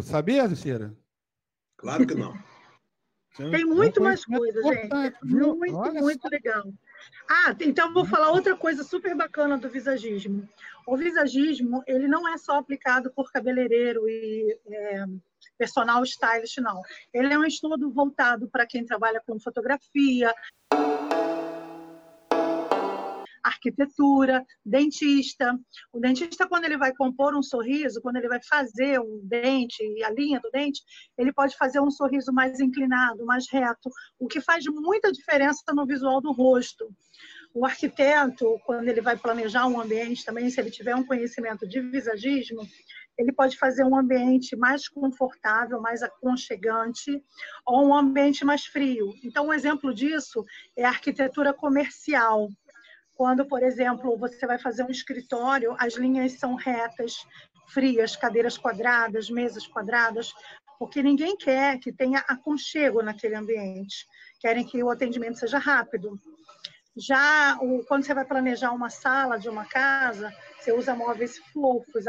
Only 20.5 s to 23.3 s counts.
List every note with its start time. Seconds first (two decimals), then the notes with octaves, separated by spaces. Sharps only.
20.72 D3
21.11 E3
22.31 E3
22.71 G3